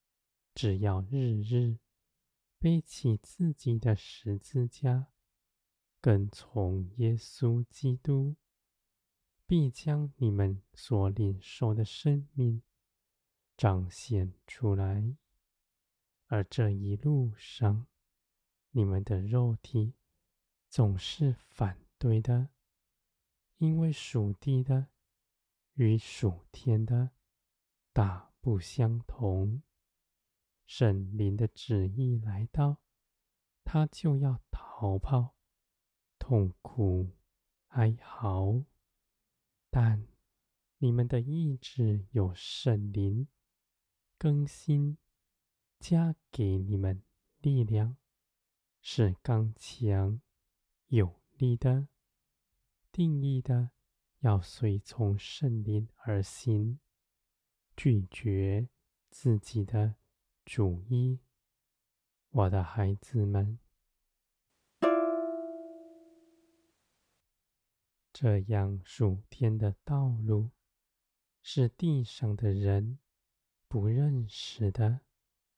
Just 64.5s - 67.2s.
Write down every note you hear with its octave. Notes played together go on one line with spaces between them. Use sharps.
E4 F4 D5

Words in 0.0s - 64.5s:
只要日日背起自己的十字架，跟从耶稣基督，必将你们所领受的生命彰显出来。而这一路上，你们的肉体总是反对的，因为属地的与属天的大不相同。圣灵的旨意来到，他就要逃跑、痛苦、哀嚎。但你们的意志有圣灵更新。加给你们力量，是刚强有力的、定义的，要随从圣灵而行，拒绝自己的主意。我的孩子们，